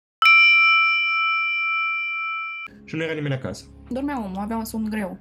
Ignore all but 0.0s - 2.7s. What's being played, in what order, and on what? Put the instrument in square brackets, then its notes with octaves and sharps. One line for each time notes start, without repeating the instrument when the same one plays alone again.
[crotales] E6 D7